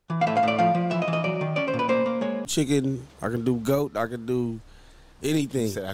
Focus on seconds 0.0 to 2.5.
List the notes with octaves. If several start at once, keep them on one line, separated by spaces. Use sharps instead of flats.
E3
F5
A2 E5
F5
A2 D5
F3 F5
F3
E3 E5
D#5
E3
D#5
F#3 D5
D#3
C#4 D5
C5
A#2
B4
A#3 C5
A#3
G#3 C#5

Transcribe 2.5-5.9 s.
chicken. I can do goat. I can do He anything. said I